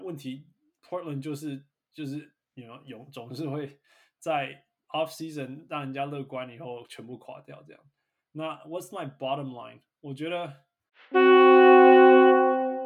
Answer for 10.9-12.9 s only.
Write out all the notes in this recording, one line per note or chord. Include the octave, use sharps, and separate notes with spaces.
C4 F#4